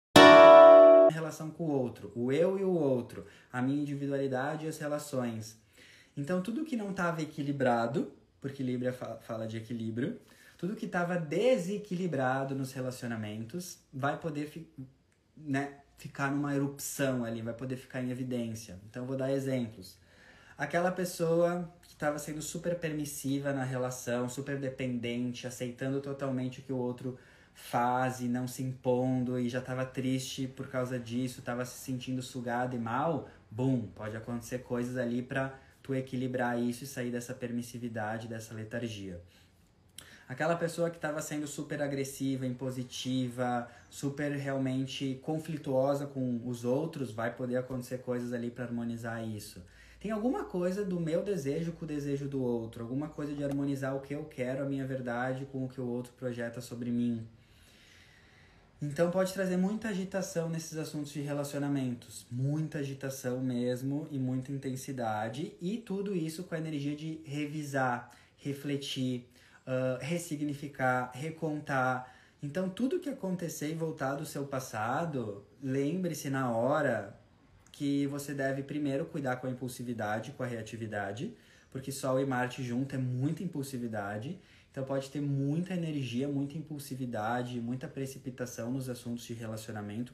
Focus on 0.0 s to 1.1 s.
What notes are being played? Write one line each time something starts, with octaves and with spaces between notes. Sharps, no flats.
D4 E4 F#4 A#4 D5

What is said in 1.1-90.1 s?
relação com o outro. O eu e o outro, a minha individualidade e as relações. Então tudo que não estava equilibrado, porque Libra fala de equilíbrio, tudo que estava desequilibrado nos relacionamentos vai poder né, ficar numa erupção ali, vai poder ficar em evidência. Então, vou dar exemplos. Aquela pessoa que estava sendo super permissiva na relação, super dependente, aceitando totalmente o que o outro faz e não se impondo e já estava triste por causa disso, estava se sentindo sugado e mal, bum, pode acontecer coisas ali para tu equilibrar isso e sair dessa permissividade, dessa letargia. Aquela pessoa que estava sendo super agressiva, impositiva, super realmente conflituosa com os outros, vai poder acontecer coisas ali para harmonizar isso. Tem alguma coisa do meu desejo com o desejo do outro, alguma coisa de harmonizar o que eu quero, a minha verdade, com o que o outro projeta sobre mim. Então pode trazer muita agitação nesses assuntos de relacionamentos, muita agitação mesmo e muita intensidade, e tudo isso com a energia de revisar, refletir, uh, ressignificar, recontar. Então tudo que acontecer e voltar do seu passado, lembre-se na hora que você deve primeiro cuidar com a impulsividade, com a reatividade, porque Sol e Marte junto é muita impulsividade então pode ter muita energia, muita impulsividade, muita precipitação nos assuntos de relacionamento